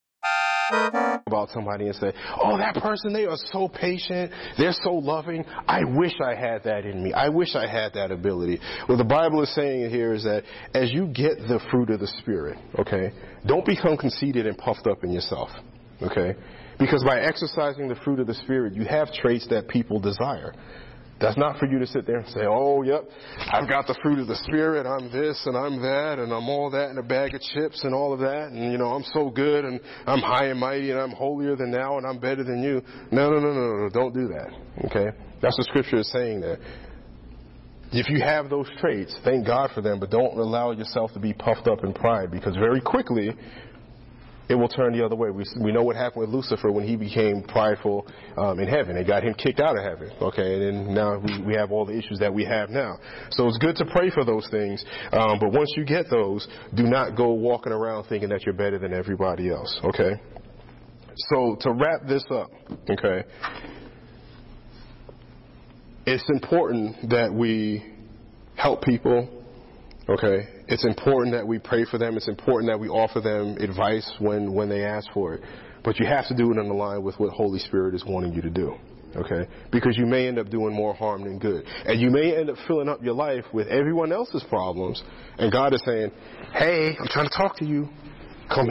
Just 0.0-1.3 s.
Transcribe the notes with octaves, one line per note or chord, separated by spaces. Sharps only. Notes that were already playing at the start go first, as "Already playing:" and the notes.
F5 G5 A5 D#6 F6
A3 A#4 B4 D#5 D#6 G6
A#3 B3 C#4 D5